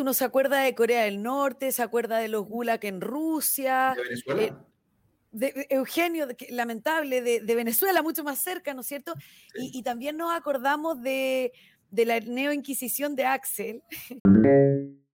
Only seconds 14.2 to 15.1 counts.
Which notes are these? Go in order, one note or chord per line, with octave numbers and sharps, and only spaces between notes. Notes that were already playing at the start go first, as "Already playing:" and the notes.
G2
A2
C#3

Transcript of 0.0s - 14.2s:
Uno se acuerda de Corea del Norte, se acuerda de los gulag en Rusia. De Venezuela. Eh, de Eugenio, lamentable, de, Venezuela, mucho más cerca, ¿no es cierto? Y, también nos acordamos de, la neo-inquisición de Axel.